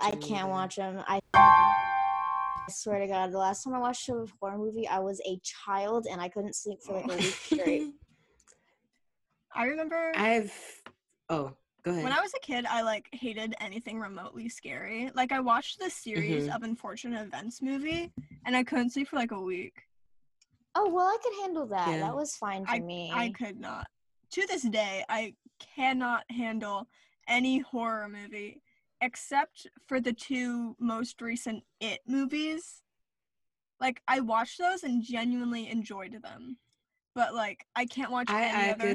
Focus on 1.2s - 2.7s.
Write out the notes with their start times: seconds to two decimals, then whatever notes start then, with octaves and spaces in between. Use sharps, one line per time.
1.34 G5 A5 C6 C#6 G6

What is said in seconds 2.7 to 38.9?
swear to God, the last time I watched a horror movie, I was a child and I couldn't sleep for like a week straight. I remember I've oh go ahead. when I was a kid, I like hated anything remotely scary. Like I watched the series Mhm. of Unfortunate Events movie, and I couldn't sleep for like a week. Oh well, I could handle that. Yeah. That was fine for me. I could not. To this day, I cannot handle any horror movie except for the two most recent It movies. Like I watched those and genuinely enjoyed them. But like I can't watch I- any I other